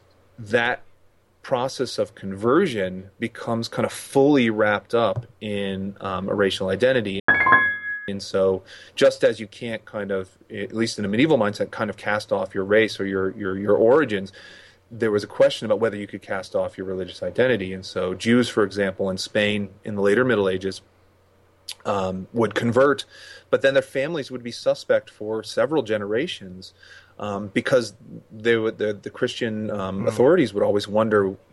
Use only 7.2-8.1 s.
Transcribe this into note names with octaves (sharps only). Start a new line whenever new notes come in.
G#6
C#7
C7
C6
G#6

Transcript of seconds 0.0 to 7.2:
that process of conversion becomes kind of fully wrapped up in um, a racial identity.